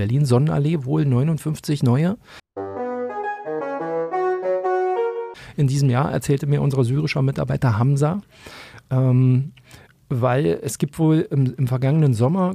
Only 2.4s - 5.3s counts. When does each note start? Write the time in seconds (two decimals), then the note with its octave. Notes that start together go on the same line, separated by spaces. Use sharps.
2.57 G2
2.77 B3
3.10 G#4
3.24 G#5
3.45 D#3
3.61 C#4
3.79 E3
4.12 F#4
4.43 F#3
4.64 F#4
4.96 A#4
5.15 A#4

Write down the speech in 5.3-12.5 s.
in diesem Jahr, erzählte mir unser syrischer Mitarbeiter Hamza. Ähm, weil es gibt wohl im, im vergangenen Sommer